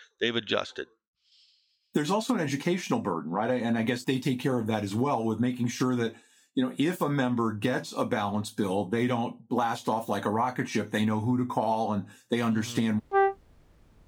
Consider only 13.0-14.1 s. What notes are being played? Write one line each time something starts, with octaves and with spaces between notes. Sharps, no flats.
G4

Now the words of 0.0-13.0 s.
they've adjusted. There's also an educational burden, right? And I guess they take care of that as well with making sure that, you know, if a member gets a balance bill, they don't blast off like a rocket ship. They know who to call and they understand mm-hmm.